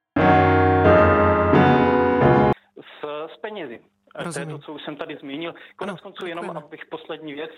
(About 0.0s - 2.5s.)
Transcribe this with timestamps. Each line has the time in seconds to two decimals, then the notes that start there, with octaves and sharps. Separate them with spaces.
0.16 F#2 D#3 F#3
0.84 F2 F3 G#3 D#4
1.53 C#3 F#3 B3
2.21 C#2 B2 G#3 C#4 F4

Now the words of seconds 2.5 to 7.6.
s, s penězi. Rozumím. To je to, co už jsem tady zmínil. Konec konců jenom, abych poslední věc.